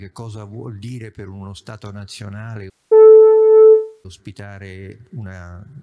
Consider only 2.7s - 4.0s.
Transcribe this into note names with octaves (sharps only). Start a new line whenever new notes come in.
A4